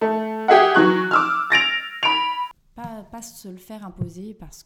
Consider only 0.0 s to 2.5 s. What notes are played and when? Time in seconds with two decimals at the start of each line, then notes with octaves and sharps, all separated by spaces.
0.01 A3
0.48 G4 G#4 E5 F#5
0.74 E3 F#3 C#6 F#6
1.11 D6 E6 F6
1.50 A6 A#6 D7 F7
2.03 B5 D7 F7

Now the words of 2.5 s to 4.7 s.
Pas, pas se le faire imposer par,